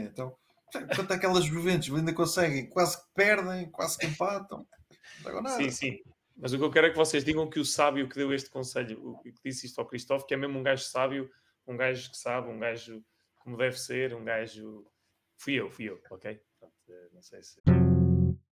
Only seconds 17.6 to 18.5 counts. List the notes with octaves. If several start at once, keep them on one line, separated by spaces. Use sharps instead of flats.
F2 C3 F3 F#3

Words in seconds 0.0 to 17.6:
Então, Quanto aquelas Juventus ainda conseguem, quase que perdem, quase que empatam. Não nada. Sim, sim. Mas o que eu quero é que vocês digam que o sábio que deu este conselho, o que disse isto ao Cristóvão, que é mesmo um gajo sábio, um gajo que sabe, um gajo como deve ser, um gajo. Fui eu, fui eu, ok? Eh, não sei se.